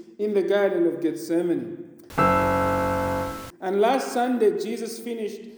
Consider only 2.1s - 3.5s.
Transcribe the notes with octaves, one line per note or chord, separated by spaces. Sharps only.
F#1 E6